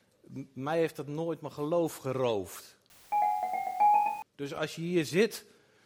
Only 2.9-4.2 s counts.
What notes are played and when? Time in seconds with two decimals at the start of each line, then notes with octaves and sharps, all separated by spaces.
3.12 G#5
3.22 F#5
3.43 F#5
3.53 G5
3.67 F#5
3.80 G#5
3.94 A5
4.06 A5